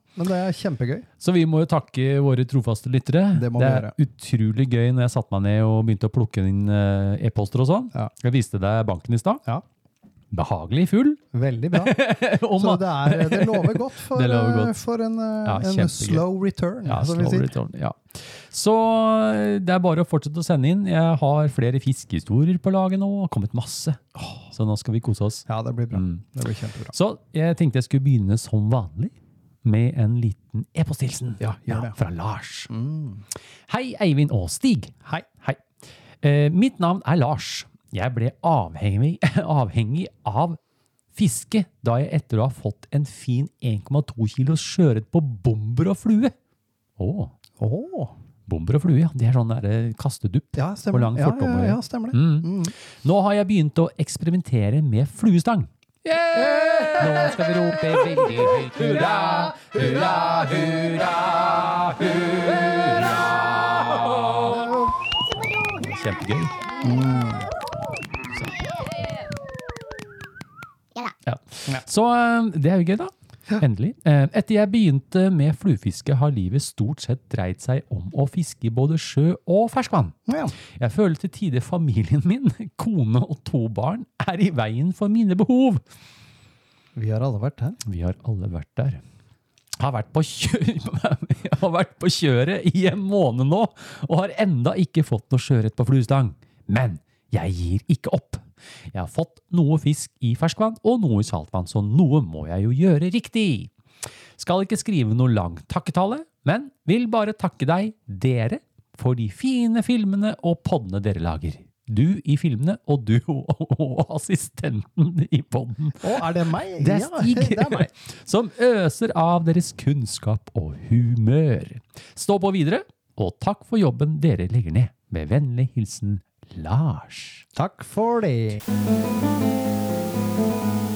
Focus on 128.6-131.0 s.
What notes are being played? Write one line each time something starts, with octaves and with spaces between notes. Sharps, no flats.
G#2 B3
A3
F3
B3
G#2
D4
A3 C4
G#2
F3
G#2 B3
A3
B3
G#2